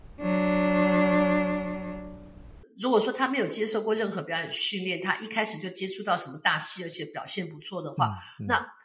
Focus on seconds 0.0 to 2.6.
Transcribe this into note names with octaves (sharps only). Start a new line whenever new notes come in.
F#3 D4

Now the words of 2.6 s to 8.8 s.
如果说他没有接受过任何表演训练，他一开始就接触到什么大戏，而且表现不错的话，嗯嗯、那